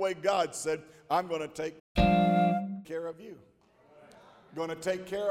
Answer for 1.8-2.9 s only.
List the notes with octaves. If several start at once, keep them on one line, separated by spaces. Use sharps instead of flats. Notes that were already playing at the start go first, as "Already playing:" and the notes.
F3 G3 G#3 D4 F5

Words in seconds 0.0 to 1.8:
way God said, I'm going to take